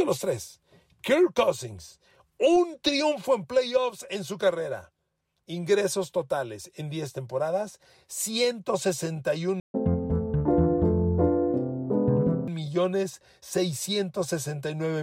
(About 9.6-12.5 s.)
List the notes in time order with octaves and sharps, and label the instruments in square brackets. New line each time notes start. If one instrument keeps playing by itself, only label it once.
[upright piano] A3 C4
[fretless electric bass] F2 F3
[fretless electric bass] E2 E3 [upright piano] A3
[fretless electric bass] D2 D3
[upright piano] D4 F4 B4
[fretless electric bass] E2 E3
[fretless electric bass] F2 F3 [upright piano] A3
[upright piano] D4 F4 B4
C3
G#3 B3 D4
[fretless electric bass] C3
D3
[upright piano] C3 [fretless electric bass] E3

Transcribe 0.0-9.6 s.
los tres. Kirk Cousins, un triunfo en playoffs en su carrera. Ingresos totales en 10 temporadas, 161